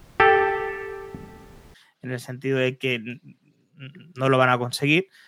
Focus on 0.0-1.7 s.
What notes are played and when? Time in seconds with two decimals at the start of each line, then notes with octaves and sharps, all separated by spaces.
0.20 G4 A4